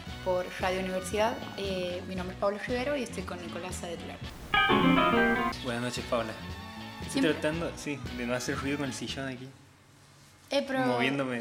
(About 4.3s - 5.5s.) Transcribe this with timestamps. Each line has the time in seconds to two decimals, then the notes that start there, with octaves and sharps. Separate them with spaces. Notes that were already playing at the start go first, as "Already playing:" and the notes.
4.54 G#4 G5
4.69 G#3 C#4 F4 F#4 A4
4.81 F3 C4 D4
4.96 E4 F4 D#5
5.13 A#3 G4
5.36 B3 F4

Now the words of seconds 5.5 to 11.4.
Buenas noches, Paula. Estoy Siempre- tratando, sí, de no hacer ruido con el sillón aquí. Eh, pero Moviéndome.